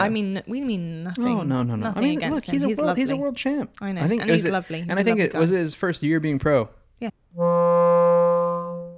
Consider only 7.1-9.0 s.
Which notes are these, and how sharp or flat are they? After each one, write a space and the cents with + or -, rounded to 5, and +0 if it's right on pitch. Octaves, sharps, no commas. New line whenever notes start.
F3 -25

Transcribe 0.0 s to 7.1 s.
I mean, we mean oh, nothing. Oh no no no! Nothing I mean, against look, he's him. a he's world lovely. he's a world champ. I know, I think and he's it- lovely. He's and I think it was guy. it his first year being pro Yeah.